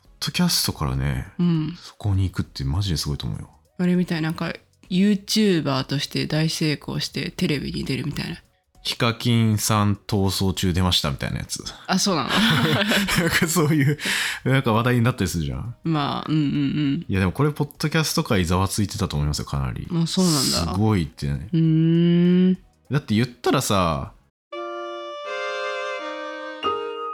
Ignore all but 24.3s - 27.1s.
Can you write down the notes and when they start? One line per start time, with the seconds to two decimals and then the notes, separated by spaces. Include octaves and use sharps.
24.53 F4 D5
25.26 G#4 C5 F5
26.02 D#4 C5
26.63 G#4 A#4 D#6 F7